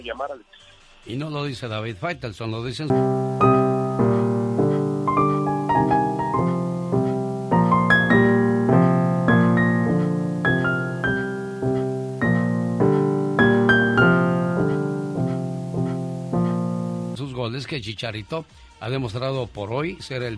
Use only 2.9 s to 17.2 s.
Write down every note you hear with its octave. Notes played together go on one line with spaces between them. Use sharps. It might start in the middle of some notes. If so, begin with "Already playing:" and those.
Already playing: C3 G3
C3 G3 D#6
A#2 G3
D3 G3
C6
D3 G3 D6
G#5
A#5
C3 D#3 G3 G#5
G#5
A#5
C3 C6
F3
C3 G3
A#2 F3 A#5
C6
G#6
A#2 G3 A#6
C3 F3
A#2 F3 G#6
A#6
D3 F3
C3 F3 G#6
F6
C3 G3 G6
C3 G3
A#2 F3 A#6
D3 G3
A#2 G3 G#6
G6
C3 F3 F6
D3 G3
C3 F3
C3 F3
A#2 F3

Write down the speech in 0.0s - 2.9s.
llamar, Alex. Y no lo dice David Faitelson, lo dicen